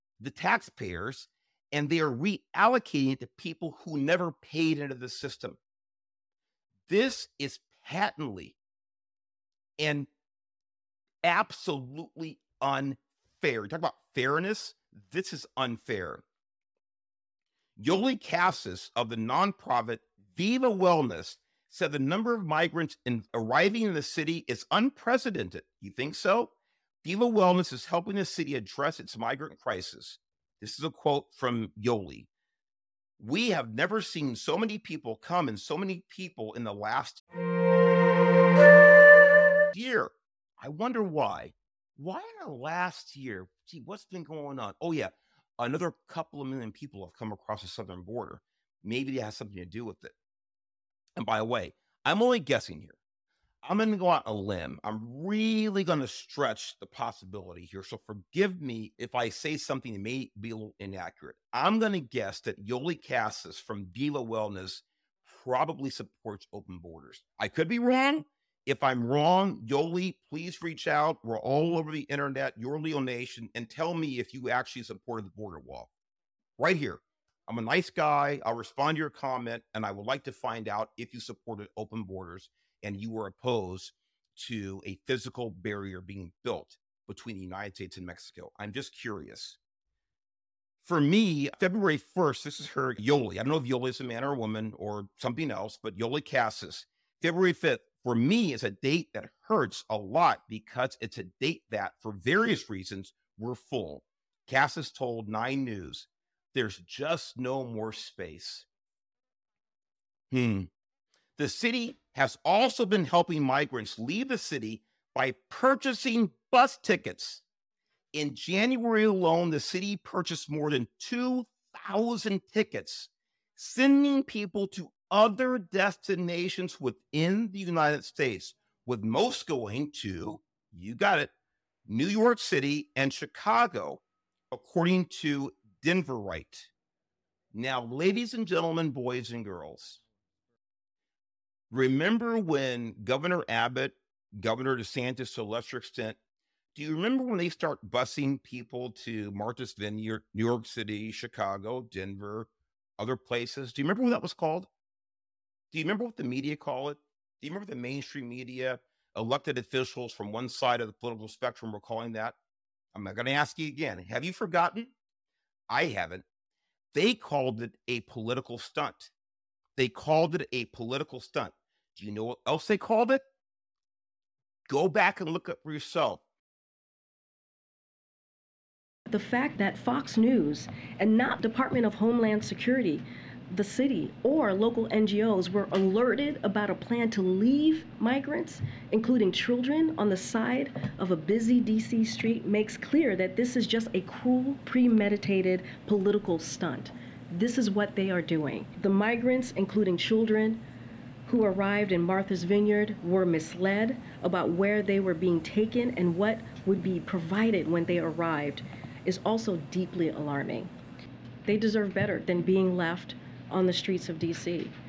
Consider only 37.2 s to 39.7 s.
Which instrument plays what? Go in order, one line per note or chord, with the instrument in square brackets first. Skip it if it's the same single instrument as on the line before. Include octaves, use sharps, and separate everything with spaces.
[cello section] F3 A#4 C5
[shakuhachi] D5